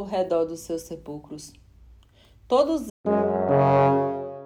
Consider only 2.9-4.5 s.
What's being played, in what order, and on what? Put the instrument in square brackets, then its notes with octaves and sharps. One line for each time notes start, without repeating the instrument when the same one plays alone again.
[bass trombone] F#2 [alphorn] G#3
[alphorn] C#3